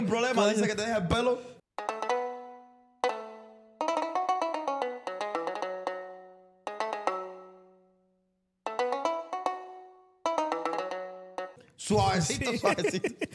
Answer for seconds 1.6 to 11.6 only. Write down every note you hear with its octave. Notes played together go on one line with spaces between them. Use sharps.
G#3
A3
A3
B3
B3
A3
D#4
E4
D#4
E4
F#4
F#4
E4
D#4
C#4
B3
F#3
G#3
E3
F#3
G#3
F#3
F#3
G#3
A3
G#3
F#3
A3
B3
C#4
E4
F#4
F#4
E4
D#4
E3
E3
G#3
F#3
F#3
F#3